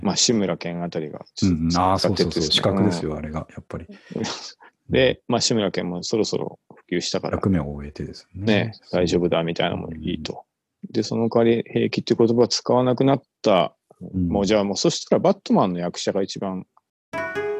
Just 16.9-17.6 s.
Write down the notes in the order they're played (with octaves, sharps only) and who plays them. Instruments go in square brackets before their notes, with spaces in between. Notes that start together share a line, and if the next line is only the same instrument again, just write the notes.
[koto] E4 F#4
G#4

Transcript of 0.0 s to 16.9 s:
まあ、志村けんあたりがうんうん、ああ、そうそうそう。資格ですうんよ、あれが、やっぱり。で、まあ、志村けんもそろそろ普及したから、役目を終えてですね。ね、大丈夫だみたいなのもいいと。で、その代わり兵器っていう言葉を使わなくなった、うんもうじゃあもうそしたらバットマンの役者が一番、